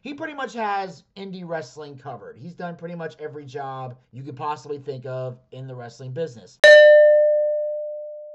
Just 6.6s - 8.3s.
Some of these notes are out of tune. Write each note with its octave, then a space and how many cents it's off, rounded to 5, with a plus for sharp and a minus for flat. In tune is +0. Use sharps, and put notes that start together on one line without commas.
D5 +35